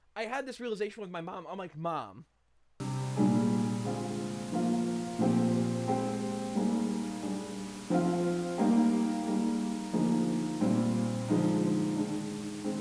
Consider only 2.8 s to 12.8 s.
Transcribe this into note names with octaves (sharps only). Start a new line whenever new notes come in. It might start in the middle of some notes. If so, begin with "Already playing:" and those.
Already playing: C3 G3 D4
A#2 G3 D4 G#4
D3 G#3 C4 F4 G#4
F3 A#3 F4
A#2 F3 C4 G4
G#3 C4 G4
G3 A#3 D#4 G#4
G3 D4 G#4
F3 C4 F4
G3 A#3 D#4 G4
G3 A#3 D#4 G#4
D3 F3 A#3 D#4 G#4
A#2 G3 C4
D3 F3 G#3 D#4
D#3 G#3 D4
D#3 G#3 C4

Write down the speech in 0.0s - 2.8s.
I had this realization with my mom. I'm like, Mom,